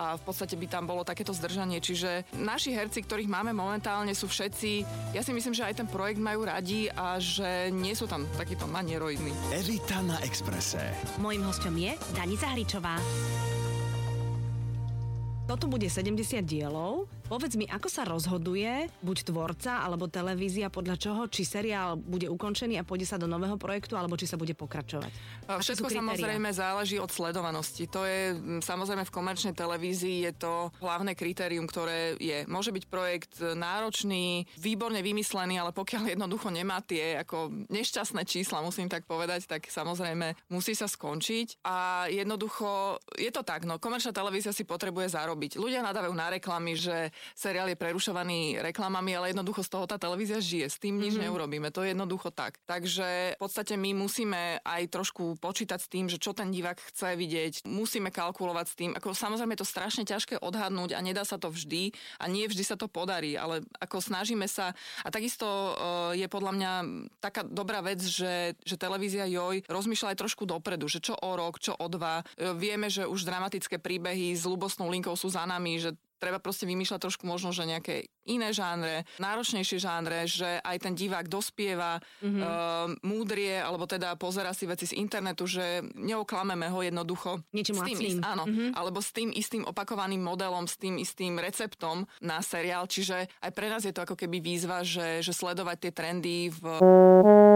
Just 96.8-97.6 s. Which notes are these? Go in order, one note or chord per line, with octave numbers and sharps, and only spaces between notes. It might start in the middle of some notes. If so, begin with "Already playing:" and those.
Already playing: F#3
G#3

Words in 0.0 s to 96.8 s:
a v podstate by tam bolo takéto zdržanie. Čiže naši herci, ktorých máme momentálne, sú všetci, ja si myslím, že aj ten projekt majú radi a že nie sú tam takíto manieroidní. Evita na Exprese. Mojím hostom je Danica Hričová. Toto bude 70 dielov. Povedz mi, ako sa rozhoduje buď tvorca alebo televízia podľa čoho, či seriál bude ukončený a pôjde sa do nového projektu, alebo či sa bude pokračovať? Všetko samozrejme záleží od sledovanosti. To je samozrejme v komerčnej televízii je to hlavné kritérium, ktoré je. Môže byť projekt náročný, výborne vymyslený, ale pokiaľ jednoducho nemá tie ako nešťastné čísla, musím tak povedať, tak samozrejme musí sa skončiť. A jednoducho je to tak, no komerčná televízia si potrebuje zároveň robiť. Ľudia nadávajú na reklamy, že seriál je prerušovaný reklamami, ale jednoducho z toho tá televízia žije. S tým nič mm-hmm. neurobíme. To je jednoducho tak. Takže v podstate my musíme aj trošku počítať s tým, že čo ten divák chce vidieť. Musíme kalkulovať s tým. Ako samozrejme je to strašne ťažké odhadnúť a nedá sa to vždy a nie vždy sa to podarí, ale ako snažíme sa a takisto uh, je podľa mňa taká dobrá vec, že, že televízia Joj rozmýšľa aj trošku dopredu, že čo o rok, čo o dva. Uh, vieme, že už dramatické príbehy s ľubostnou linkou sú za nami, že treba proste vymýšľať trošku možno, že nejaké iné žánre, náročnejšie žánre, že aj ten divák dospieva, mm-hmm. uh, múdrie, alebo teda pozera si veci z internetu, že neoklameme ho jednoducho. Niečím s tým ist, áno, mm-hmm. alebo s tým istým opakovaným modelom, s tým istým receptom na seriál. Čiže aj pre nás je to ako keby výzva, že, že sledovať tie trendy v